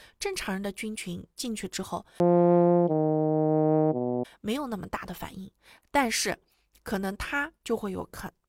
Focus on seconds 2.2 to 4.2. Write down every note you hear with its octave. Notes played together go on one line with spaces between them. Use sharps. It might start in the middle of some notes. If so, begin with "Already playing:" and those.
Already playing: F3
D#3
B2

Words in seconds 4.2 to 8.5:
没有那么大的反应，但是可能它就会有可